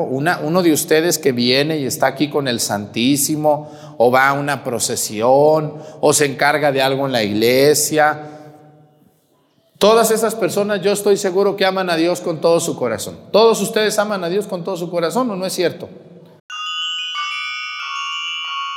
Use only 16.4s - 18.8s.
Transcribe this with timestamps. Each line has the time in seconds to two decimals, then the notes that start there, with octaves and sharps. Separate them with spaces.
16.50 D#6 F#6 F7
16.66 F#7
16.82 G7
16.99 D#7
17.15 D6 F#6 C#7
17.31 D7
17.63 D7
17.79 C#6 F6 E7
17.96 F7
18.12 F#7
18.28 E7
18.45 C#6 F6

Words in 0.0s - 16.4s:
Una, uno de ustedes que viene y está aquí con el Santísimo, o va a una procesión, o se encarga de algo en la iglesia. Todas esas personas yo estoy seguro que aman a Dios con todo su corazón. Todos ustedes aman a Dios con todo su corazón, ¿o no es cierto?